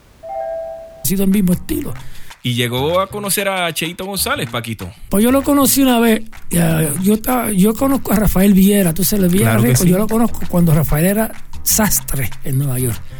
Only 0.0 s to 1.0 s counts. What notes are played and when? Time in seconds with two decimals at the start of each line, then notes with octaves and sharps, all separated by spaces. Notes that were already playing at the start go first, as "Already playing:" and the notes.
0.23 E5
0.29 G5
0.35 E5
0.40 D5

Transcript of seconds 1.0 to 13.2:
sido el mismo estilo. Y llegó a conocer a Cheito González, Paquito. Pues yo lo conocí una vez. Yo estaba, yo conozco a Rafael Viera. Tú se le Viera Claro sí. Yo lo conozco cuando Rafael era sastre en Nueva York.